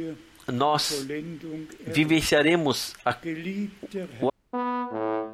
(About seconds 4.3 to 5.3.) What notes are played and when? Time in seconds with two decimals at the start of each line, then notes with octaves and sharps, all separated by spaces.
4.53 B3
4.91 A2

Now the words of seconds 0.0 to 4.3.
nós vivenciaremos a, o